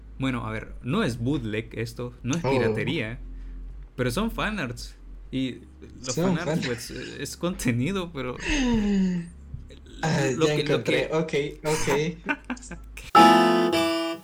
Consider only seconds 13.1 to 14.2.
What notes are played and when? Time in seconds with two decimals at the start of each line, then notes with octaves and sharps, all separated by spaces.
13.15 F3 A3 B3 E4 G#5 E6
13.73 E3 D6